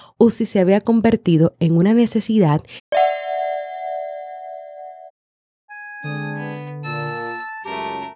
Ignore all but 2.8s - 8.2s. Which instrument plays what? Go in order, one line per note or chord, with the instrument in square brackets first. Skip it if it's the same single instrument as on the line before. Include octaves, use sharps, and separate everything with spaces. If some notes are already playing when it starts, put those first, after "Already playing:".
[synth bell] D5 E5 F#5
[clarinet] G#5
[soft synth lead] D3 [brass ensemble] G#3 C4 D4 [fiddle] D#6
[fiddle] B3
[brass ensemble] A#2 [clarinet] A5 [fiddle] E6
[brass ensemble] C#2 F#2 [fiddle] A3 A#4 [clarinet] G4 [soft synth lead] A5